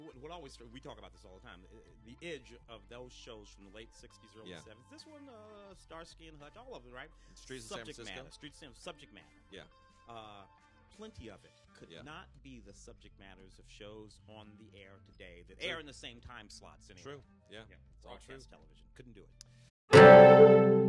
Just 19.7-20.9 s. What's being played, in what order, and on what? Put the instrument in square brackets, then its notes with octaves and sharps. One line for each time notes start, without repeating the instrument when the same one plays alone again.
[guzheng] C3 F#3 G3 [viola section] A4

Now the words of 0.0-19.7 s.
What always we talk about this all the time. uh, The edge of those shows from the late '60s, early Yeah. '70s. This one, uh, Starsky and Hutch, all of them, right? Streets of San Francisco? Matter. Streets of San subject matter. yeah. Uh, plenty of it could Yeah. not be the subject matters of shows on the air today that True. air in the same time slots. Anyway. True. Yeah. Yeah, It's all true. television couldn't do it.